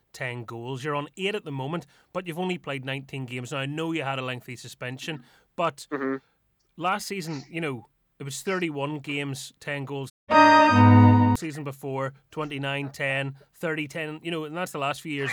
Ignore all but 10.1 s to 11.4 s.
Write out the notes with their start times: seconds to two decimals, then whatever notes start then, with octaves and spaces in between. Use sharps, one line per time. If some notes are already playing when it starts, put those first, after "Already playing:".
10.31 D4 D#5 A#5 D#6 G6
10.72 G#2 B3 A#5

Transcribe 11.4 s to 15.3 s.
Season before, 29, 10, 30, 10. You know, and that's the last few years.